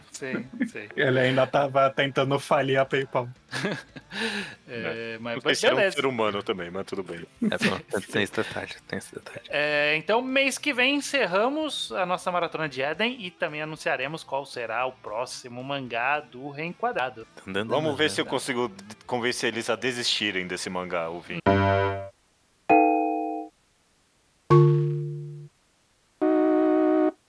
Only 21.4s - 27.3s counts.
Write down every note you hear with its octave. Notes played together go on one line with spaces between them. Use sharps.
G2
D#4 A4 B4 F5 G5 D#7
D3 F4 C#6
D#4 F#4